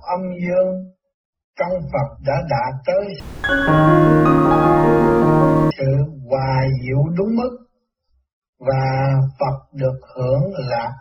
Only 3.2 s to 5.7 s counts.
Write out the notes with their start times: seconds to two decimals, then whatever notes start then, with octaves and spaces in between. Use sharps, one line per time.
3.44 G#6
3.49 C#4 F#6
3.67 D#3
3.87 F4
4.06 A#3
4.25 C#4 D#6
4.45 D#3
4.51 G#5
4.64 F4
4.77 A#5
4.83 A#3
5.02 A#3
5.22 D#3
5.40 C#4